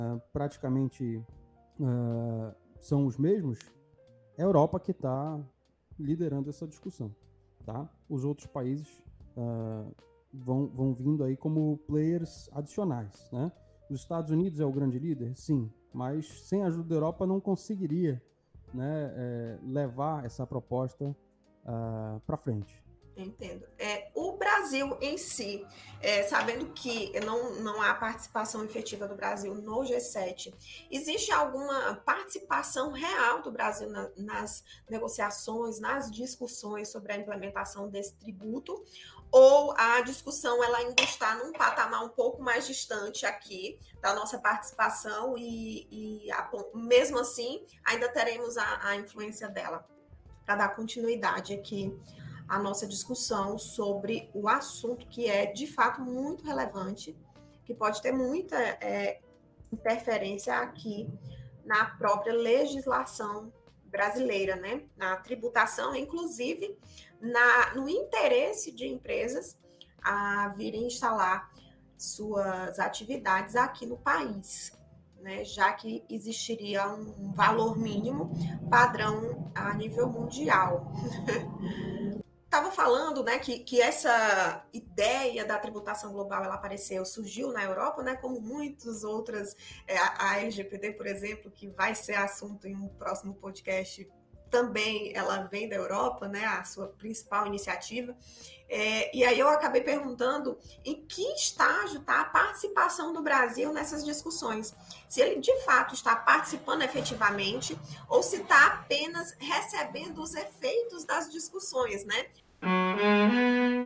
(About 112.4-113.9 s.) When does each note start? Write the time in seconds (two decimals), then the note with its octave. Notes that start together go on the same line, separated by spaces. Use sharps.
112.64 F#3
112.96 G#3
113.30 B3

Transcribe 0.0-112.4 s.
praticamente são os mesmos, é a Europa que está liderando essa discussão. Tá? Os outros países vão, vão vindo aí como players adicionais, né? Os Estados Unidos é o grande líder? Sim, mas sem a ajuda da Europa não conseguiria né, é, levar essa proposta uh, ah, para frente. Entendo. É, o Brasil em si, é, sabendo que não, não há participação efetiva do Brasil no G7, existe alguma participação real do Brasil na, nas negociações, nas discussões sobre a implementação desse tributo? Ou a discussão ela ainda está num patamar um pouco mais distante aqui da nossa participação e, e a, mesmo assim ainda teremos a, a influência dela para dar continuidade aqui a nossa discussão sobre o assunto que é de fato muito relevante, que pode ter muita é, interferência aqui na própria legislação brasileira, né? Na tributação, inclusive na, no interesse de empresas a virem instalar suas atividades aqui no país, né? Já que existiria um valor mínimo padrão a nível mundial. estava falando, né, que, que essa ideia da tributação global ela apareceu, surgiu na Europa, né, como muitas outras, é, a, a LGPD, por exemplo, que vai ser assunto em um próximo podcast também ela vem da Europa, né, a sua principal iniciativa. É, e aí eu acabei perguntando em que estágio está a participação do Brasil nessas discussões. Se ele de fato está participando efetivamente ou se está apenas recebendo os efeitos das discussões, né?